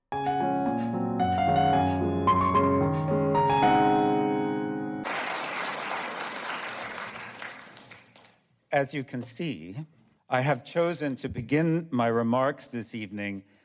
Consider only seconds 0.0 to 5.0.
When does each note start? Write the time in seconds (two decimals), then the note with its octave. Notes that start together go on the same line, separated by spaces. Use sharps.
0.12 C#3 G#5
0.26 F#5
0.39 F3 G#3 C#4 G#5
0.66 A#2 G#5
0.93 F#3 C4
1.20 F#2 F#5
1.38 F5
1.47 D#3 G#3 C#4
1.56 F#5
1.73 F#2 G#5
2.00 F3 G#3
2.27 F#2 C6
2.41 C#6
2.54 C#3 G#3 C#4 C6
2.81 D#3
3.08 G#3 C#4
3.34 C#3 A#5
3.50 G#5
3.62 G#3 C4 D#4 F#5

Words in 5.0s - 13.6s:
As you can see, I have chosen to begin my remarks this evening